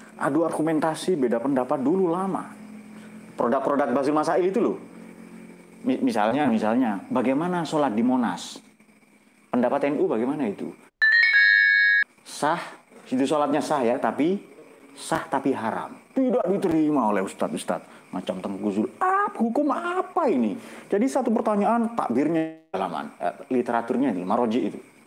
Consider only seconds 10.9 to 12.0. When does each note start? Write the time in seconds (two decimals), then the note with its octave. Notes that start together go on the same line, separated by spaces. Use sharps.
11.02 A6
11.12 A#6
11.23 C#7
11.33 G#6